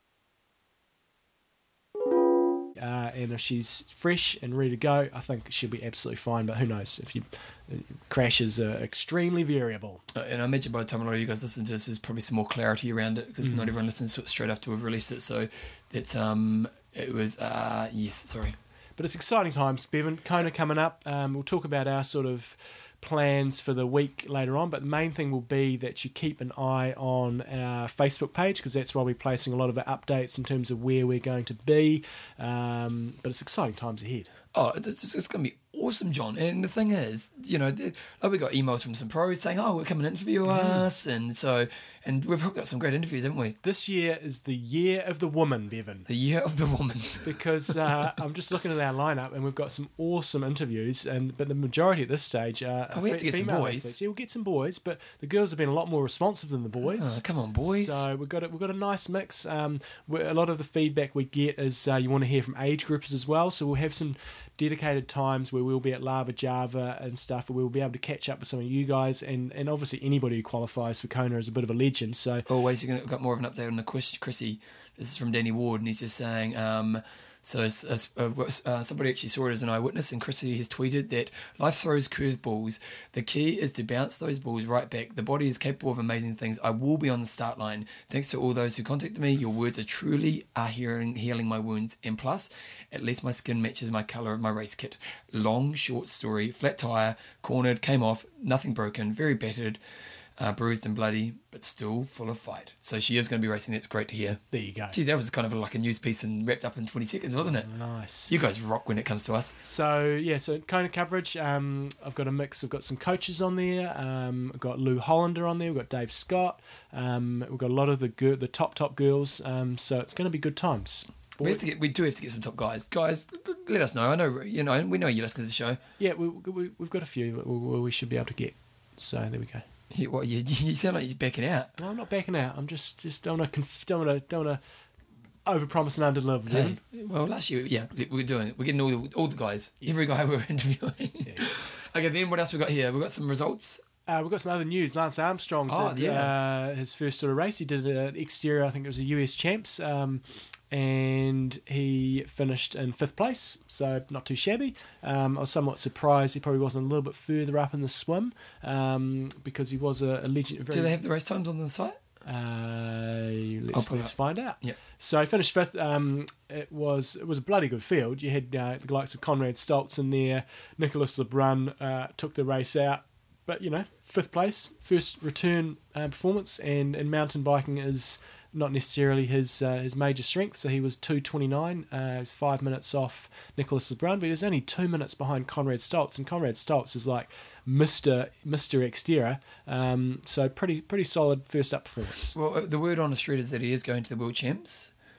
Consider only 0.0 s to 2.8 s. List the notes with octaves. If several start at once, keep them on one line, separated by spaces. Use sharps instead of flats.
G#4
B4
C#4
F4
C#4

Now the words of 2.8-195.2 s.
uh, and if she's fresh and ready to go, I think she'll be absolutely fine. But who knows if you crashes are extremely variable. Uh, and I imagine by the time a lot of you guys listen to this, there's probably some more clarity around it because mm. not everyone listens to it straight after we've released it. So, it's um, it was uh, yes, sorry. But it's exciting times, Bevan. Kona coming up. Um, we'll talk about our sort of plans for the week later on. But the main thing will be that you keep an eye on our Facebook page because that's where we're placing a lot of our updates in terms of where we're going to be. Um, but it's exciting times ahead. Oh, it's, going to be awesome, John. And the thing is, you know, like we got emails from some pros saying, "Oh, we're coming to interview us," and so and we've hooked up some great interviews, haven't we? This year is the year of the woman, Bevan. The year of the woman. because uh, I'm just looking at our lineup and we've got some awesome interviews, and but the majority at this stage are Oh, we have to get some boys. athletes. Yeah, we'll get some boys, but the girls have been a lot more responsive than the boys. Oh, come on, boys. So we've got a, we've got a nice mix. Um, a lot of the feedback we get is uh, you want to hear from age groups as well. So we'll have some dedicated times where we'll be at Lava Java and stuff, where we'll be able to catch up with some of you guys, and, and obviously anybody who qualifies for Kona is a bit of a legend. So Always, you're going to got more of an update on the quiz, Chrissie. This is from Danny Ward, and he's just saying. Um, so uh, uh, somebody actually saw it as an eyewitness, and Chrissie has tweeted that life throws curveballs. The key is to bounce those balls right back. The body is capable of amazing things. I will be on the start line. Thanks to all those who contacted me. Your words are truly are healing, healing my wounds. And plus, at least my skin matches my color of my race kit. Long, short story. Flat tire, cornered, came off, nothing broken, very battered. Uh, bruised and bloody, but still full of fight. So she is going to be racing. It's great to hear. there you go. Geez, that was kind of like a news piece and wrapped up in 20 seconds, wasn't it? Nice. You guys rock when it comes to us. So yeah, so kind of coverage. Um, I've got a mix. I've got some coaches on there. Um, I've got Lew Hollander on there. We've got Dave Scott. Um, we've got a lot of the gir- the top top girls. Um, so it's going to be good times. We have to get. We do have to get some top guys. Guys, let us know. I know you know. We know you listen to the show. Yeah, we, we, we've got a few we, we should be able to get. So there we go. You, what, you, you sound like you're backing out. No, I'm not backing out. I'm just just don't want to conf- don't want to don't want to overpromise and underdeliver. Hey, well, last year, yeah, we're doing it. We're getting all the, all the guys. Yes. Every guy we're interviewing. Yes. okay, then what else we got here? We've got some results. Uh, we've got some other news. Lance Armstrong Oh, did yeah. uh, his first sort of race. He did an XTERRA, I think it was a US Champs, um, and he finished in fifth place, so not too shabby. Um, I was somewhat surprised he probably wasn't a little bit further up in the swim um, because he was a, a legend. Very, Do they have the race times on the site? uh, let's let's find out. Yep. So I finished fifth. Um, it was it was a bloody good field. You had uh, the likes of Conrad Stoltz in there. Nicolas Lebrun uh, took the race out, but you know fifth place, first return uh, performance, and, and mountain biking is not necessarily his uh, his major strength. So he was two twenty nine, uh, he's five minutes off Nicolas Lebrun, but he was only two minutes behind Conrad Stoltz, and Conrad Stoltz is like Mister Mister XTERRA. Um, so pretty pretty solid first up performance. Well, uh, the word on the street is that he is going to the World Champs